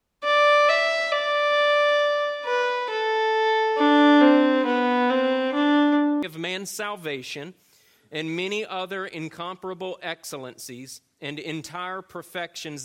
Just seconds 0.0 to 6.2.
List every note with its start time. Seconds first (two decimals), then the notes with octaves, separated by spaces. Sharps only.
0.24 D5
0.69 E5
1.12 D5
2.45 B4
2.90 A4
3.77 D4
4.21 C4
4.65 B3
5.10 C4
5.54 D4